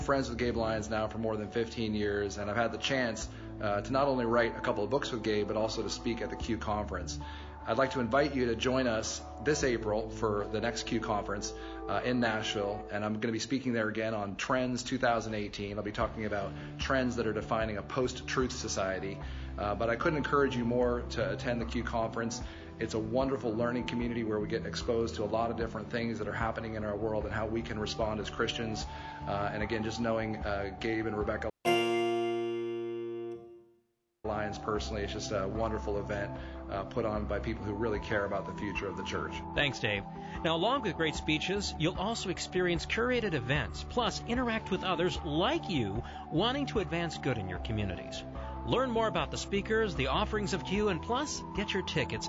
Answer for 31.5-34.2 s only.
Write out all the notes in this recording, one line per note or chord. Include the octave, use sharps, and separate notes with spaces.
A#2 F5